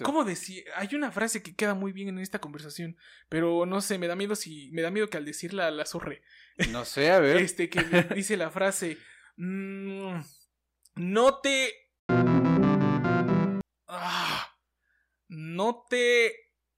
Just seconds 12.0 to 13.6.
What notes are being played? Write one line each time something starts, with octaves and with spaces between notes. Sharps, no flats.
B2 F3
E3
C4
E3
G3
D3
B2 D3
B2 F3
E3 G3